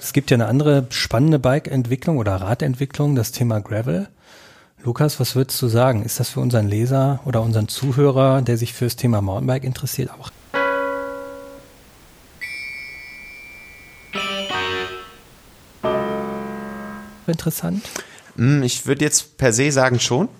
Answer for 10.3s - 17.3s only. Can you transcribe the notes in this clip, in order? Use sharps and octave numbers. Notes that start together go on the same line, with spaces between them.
C#4 B4 G#5
B6 C#7 D7
G3 D5 E6 D#7 F#7
F#4 A#4 C#6 D#6 G6
C#2 F#3 A4 D#5 D6 G7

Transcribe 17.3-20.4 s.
interessant? Hm, ich würde jetzt per se sagen schon.